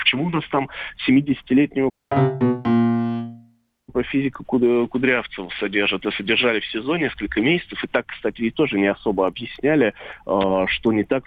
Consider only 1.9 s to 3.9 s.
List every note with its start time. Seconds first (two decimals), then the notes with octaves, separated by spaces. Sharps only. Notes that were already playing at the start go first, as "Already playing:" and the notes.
2.11 C#3
2.16 C3
2.41 B2
2.65 A#2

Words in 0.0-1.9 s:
Почему у нас там 70-летнего